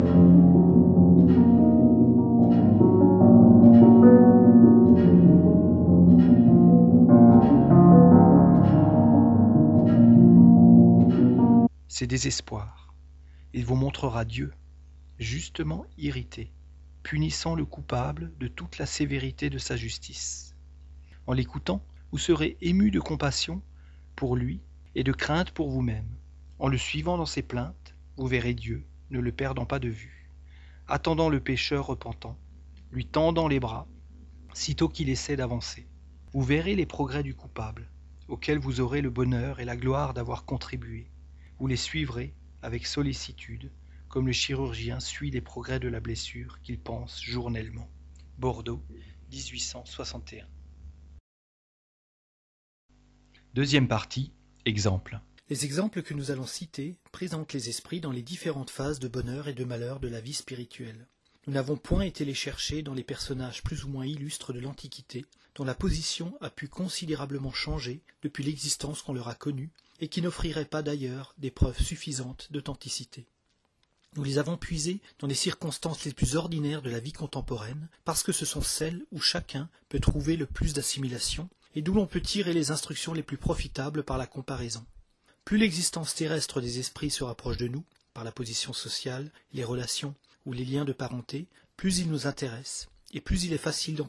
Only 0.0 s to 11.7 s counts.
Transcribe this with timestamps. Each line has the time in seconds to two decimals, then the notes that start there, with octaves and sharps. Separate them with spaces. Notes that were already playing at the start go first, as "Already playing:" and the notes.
Already playing: F1 F2
0.14 F2
0.34 C#3
0.55 F#3
0.75 F1
0.96 F2
1.16 B2
1.36 A#3
1.57 D#4
1.77 B2
1.98 B2
2.18 A#3
2.39 A#1
2.59 G#2
2.80 F#3
3.00 C#4
3.20 A#1
3.41 G#2
3.61 A#2
3.82 F#3
4.02 B3
4.22 F#4
4.43 A#2
4.63 F#3
4.84 F1
5.05 F2
5.25 D#3
5.46 G#3
5.66 F1
5.86 F2
6.07 B1
6.28 A#2
6.48 F3
6.68 B3
6.89 B1
7.09 A#2
7.30 C#2
7.50 C#3
7.70 F3
7.91 B3
8.11 C#2
8.32 C#3
8.52 G#2
8.72 D#3
8.93 A#3
9.13 C#4
9.34 G#2
9.54 D#3
9.75 A#1
9.95 A#2
10.16 F3
10.36 A#3
10.57 A#1
10.77 A#2
10.97 B1
11.18 B2
11.38 A#3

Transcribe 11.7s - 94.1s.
ses désespoirs. Il vous montrera Dieu, justement irrité, punissant le coupable de toute la sévérité de sa justice. En l'écoutant, vous serez ému de compassion pour lui et de crainte pour vous-même. En le suivant dans ses plaintes, vous verrez Dieu, ne le perdant pas de vue, attendant le pécheur repentant, lui tendant les bras, sitôt qu'il essaie d'avancer. Vous verrez les progrès du coupable, auxquels vous aurez le bonheur et la gloire d'avoir contribué. Vous les suivrez avec sollicitude, comme le chirurgien suit les progrès de la blessure qu'il pense journellement. Bordeaux, 1861. Deuxième partie, exemple. Les exemples que nous allons citer présentent les esprits dans les différentes phases de bonheur et de malheur de la vie spirituelle. Nous n'avons point été les chercher dans les personnages plus ou moins illustres de l'Antiquité, dont la position a pu considérablement changer depuis l'existence qu'on leur a connue, et qui n'offriraient pas d'ailleurs des preuves suffisantes d'authenticité. Nous les avons puisés dans les circonstances les plus ordinaires de la vie contemporaine, parce que ce sont celles où chacun peut trouver le plus d'assimilation, et d'où l'on peut tirer les instructions les plus profitables par la comparaison. Plus l'existence terrestre des esprits se rapproche de nous, par la position sociale, les relations ou les liens de parenté, plus il nous intéresse, et plus il est facile d'en